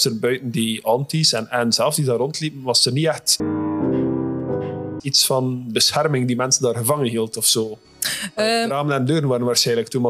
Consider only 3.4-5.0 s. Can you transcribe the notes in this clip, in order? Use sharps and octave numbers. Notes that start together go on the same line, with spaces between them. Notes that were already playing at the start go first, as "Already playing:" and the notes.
Already playing: G2 D#3 G#3 A#3
F2 C3 E3 G3
G#2 D#3 G3 B3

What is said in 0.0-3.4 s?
er buiten die antis en, en zelf die daar rondliepen, was er niet echt